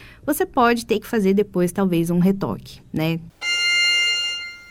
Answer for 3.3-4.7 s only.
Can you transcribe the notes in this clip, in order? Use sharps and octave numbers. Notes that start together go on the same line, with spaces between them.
F6 C7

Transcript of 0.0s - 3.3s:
você pode ter que fazer depois talvez um retoque, né?